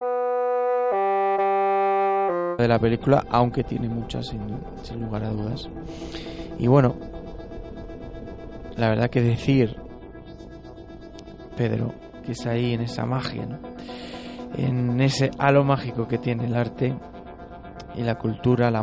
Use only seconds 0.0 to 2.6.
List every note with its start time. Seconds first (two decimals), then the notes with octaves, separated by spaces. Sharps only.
0.01 B3
0.92 G3
1.38 G3
2.29 F3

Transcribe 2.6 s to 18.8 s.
de la película, aunque tiene muchas sin, sin lugar a dudas. Y bueno, la verdad que decir Pedro que es ahí en esa magia. En ese halo mágico que tiene el arte y la cultura, la